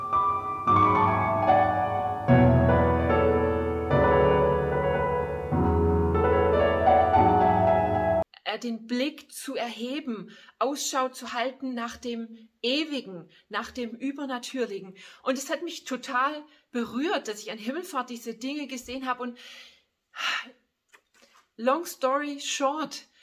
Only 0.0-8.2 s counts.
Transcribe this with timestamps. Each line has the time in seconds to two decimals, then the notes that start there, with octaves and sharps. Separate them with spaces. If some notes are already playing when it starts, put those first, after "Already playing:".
Already playing: D6
0.13 B5 D6
0.67 G#2 F#3 D6
0.76 C#6
0.85 B5
0.95 A5 C#6
1.07 E5 G#5
1.42 G#5
1.47 D5 F#5
2.28 E2 B2 F#3 C#5 E5
2.69 B4 D5
2.99 D5
3.09 A4 C#5
3.90 D2 C#3 F#3 B4 D5
4.03 B4
4.10 A4 C#5
4.24 C#5
4.30 B4
4.72 B4
4.83 C#5
4.94 B4
5.52 E2 C#3 F#3
6.14 A4
6.24 B4
6.32 A4 C#5
6.53 D5
6.59 C#5 E5
6.86 D5 F#5
7.13 G#2 F#3 F#5 A5
7.40 E5 G#5
7.67 E5 G#5
7.94 E5 G#5